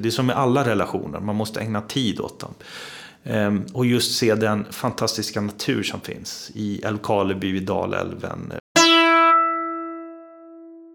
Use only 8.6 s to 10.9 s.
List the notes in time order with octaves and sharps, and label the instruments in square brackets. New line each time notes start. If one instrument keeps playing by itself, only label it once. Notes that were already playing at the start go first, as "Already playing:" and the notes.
[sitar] E4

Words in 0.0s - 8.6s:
Det är som med alla relationer, man måste ägna tid åt dem. Ehm, och just se den fantastiska natur som finns i Älvkarleby, i Dalälven